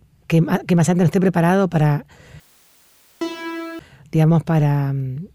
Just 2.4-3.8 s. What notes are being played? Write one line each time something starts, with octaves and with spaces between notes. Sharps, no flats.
E4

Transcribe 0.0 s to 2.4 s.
que, que más antes no esté preparado para